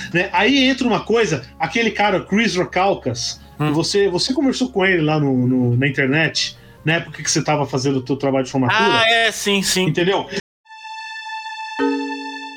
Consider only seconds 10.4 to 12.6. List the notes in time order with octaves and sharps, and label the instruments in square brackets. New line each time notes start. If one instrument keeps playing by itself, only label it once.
[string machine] A5
[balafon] C#4 G#4 A#4